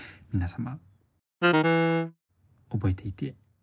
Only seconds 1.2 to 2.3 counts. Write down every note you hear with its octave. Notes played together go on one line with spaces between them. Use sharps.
F3
D#3
E3